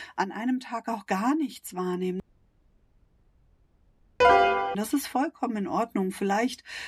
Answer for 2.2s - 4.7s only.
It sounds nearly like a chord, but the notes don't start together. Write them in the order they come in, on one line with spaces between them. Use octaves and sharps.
B4 F5 G4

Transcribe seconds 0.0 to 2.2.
an einem Tag auch gar nichts wahrnehmen.